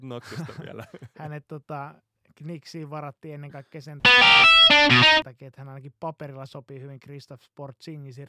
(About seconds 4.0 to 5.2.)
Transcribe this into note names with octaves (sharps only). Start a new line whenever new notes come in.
B3
G4 A#4
E5
D4
B2
D#4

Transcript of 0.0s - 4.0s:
Noxista vielä. hänet tota, Knixiin varattiin ennen kaikkea sen